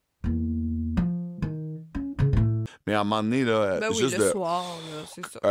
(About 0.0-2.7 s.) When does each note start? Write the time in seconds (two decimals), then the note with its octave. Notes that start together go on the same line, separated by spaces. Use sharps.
0.24 E2 A#3
0.97 F3
1.42 D#3
1.95 C#4
2.19 C#3 C4
2.33 A2 A3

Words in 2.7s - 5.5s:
Mais à un moment donné, là, Ben oui, juste le de- soir, là, ça.